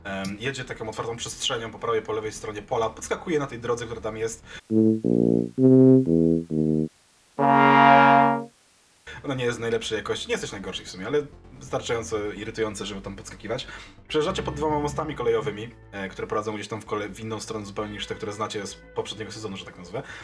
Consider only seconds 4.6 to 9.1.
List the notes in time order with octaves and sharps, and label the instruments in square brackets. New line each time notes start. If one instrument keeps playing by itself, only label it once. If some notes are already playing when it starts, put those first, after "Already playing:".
[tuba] A2
A#1
C3
E2
D#2
[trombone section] C#3 A#3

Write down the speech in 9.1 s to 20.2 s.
Ona nie jest najlepszej jakości, nie jesteś najgorszej w sumie, ale wystarczająco irytujące, żeby tam podskakiwać. Przejeżdżacie pod dwoma mostami kolejowymi, e, które prowadzą gdzieś tam w, kole- w inną stronę zupełnie niż te, które znacie z poprzedniego sezonu, że tak nazwę.